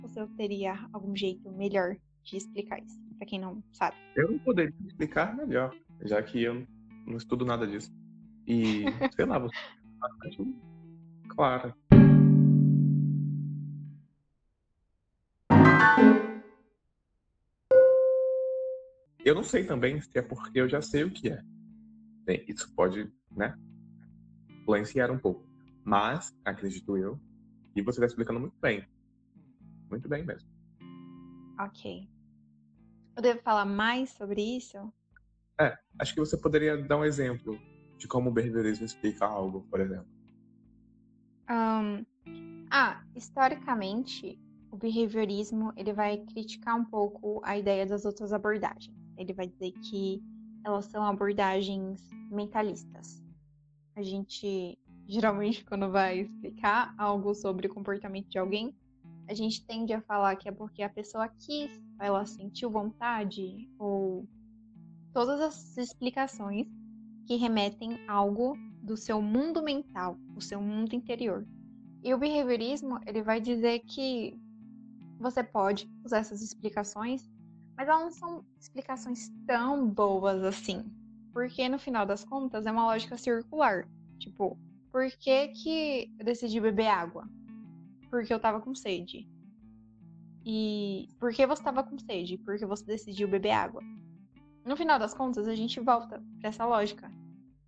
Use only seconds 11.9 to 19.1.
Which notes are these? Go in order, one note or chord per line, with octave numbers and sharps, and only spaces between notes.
D3 G3 A#3 C#4
G#1 F#2 D3 D#3 C4 A#5
C6 D#6 E6 G6 B6
A5 C#6 F#6 A6
G#3 A3 C4
C5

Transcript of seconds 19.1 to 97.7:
Eu não sei também se é porque eu já sei o que é. Bem, isso pode, né, influenciar um pouco. Mas, acredito eu, que você está explicando muito bem. Muito bem mesmo. Ok. Eu devo falar mais sobre isso? Acho que você poderia dar um exemplo de como o behaviorismo explica algo, por exemplo? Um, ah, historicamente, o behaviorismo ele vai criticar um pouco a ideia das outras abordagens. Ele vai dizer que elas são abordagens mentalistas. A gente geralmente quando vai explicar algo sobre o comportamento de alguém, a gente tende a falar que é porque a pessoa quis, ela sentiu vontade ou todas as explicações que remetem algo do seu mundo mental, o seu mundo interior. E o behaviorismo, ele vai dizer que você pode usar essas explicações, mas elas não são explicações tão boas assim. Porque no final das contas é uma lógica circular. Tipo, por que, que eu decidi beber água? Porque eu tava com sede. E por que você tava com sede? Porque você decidiu beber água. No final das contas, a gente volta para essa lógica.